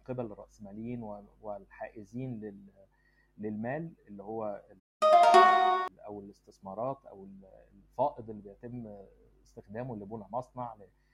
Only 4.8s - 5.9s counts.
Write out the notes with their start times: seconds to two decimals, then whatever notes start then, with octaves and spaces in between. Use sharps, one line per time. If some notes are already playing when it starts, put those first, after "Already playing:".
5.02 D#5
5.13 F4
5.23 A#4
5.34 F#4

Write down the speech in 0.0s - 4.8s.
قبل الراسماليين والحائزين للمال اللي هو